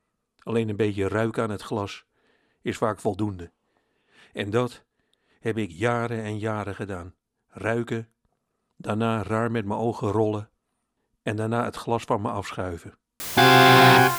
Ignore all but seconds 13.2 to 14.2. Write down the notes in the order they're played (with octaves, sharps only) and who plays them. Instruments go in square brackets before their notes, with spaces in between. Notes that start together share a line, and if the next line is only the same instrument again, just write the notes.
[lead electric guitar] B1 F5 [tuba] C3 [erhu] F4 [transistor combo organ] F#4 G5 G#5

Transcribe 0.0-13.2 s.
Alleen een beetje ruiken aan het glas is vaak voldoende. En dat heb ik jaren en jaren gedaan. Ruiken, daarna raar met mijn ogen rollen en daarna het glas van me afschuiven.